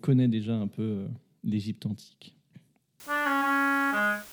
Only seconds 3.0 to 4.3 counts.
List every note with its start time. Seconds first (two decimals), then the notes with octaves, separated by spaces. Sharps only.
3.08 D4
3.25 C#4
3.42 C#4
3.93 G#3